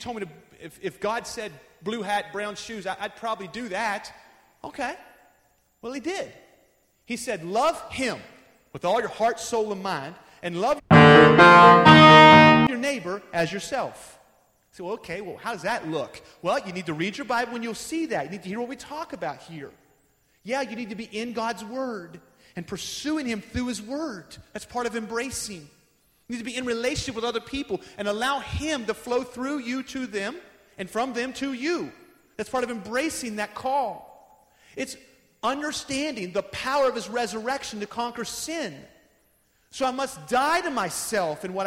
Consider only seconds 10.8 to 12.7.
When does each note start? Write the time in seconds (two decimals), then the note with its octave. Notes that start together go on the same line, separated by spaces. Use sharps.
10.91 D#2 D3
11.15 D#3
11.38 F3 F4
11.62 A#3
11.86 D#2 D#4
12.09 D#3
12.32 D#2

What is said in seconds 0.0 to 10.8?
told me to, if, if God said blue hat, brown shoes, I, I'd probably do that. Okay. Well, he did. He said, love him with all your heart, soul, and mind, and love